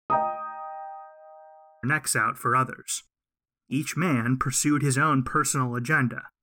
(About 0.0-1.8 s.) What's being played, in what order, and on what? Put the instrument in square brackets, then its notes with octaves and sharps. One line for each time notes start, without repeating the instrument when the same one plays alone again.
[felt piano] D#5 G5 A#5 D#6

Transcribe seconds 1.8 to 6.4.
necks out for others. Each man pursued his own personal agenda,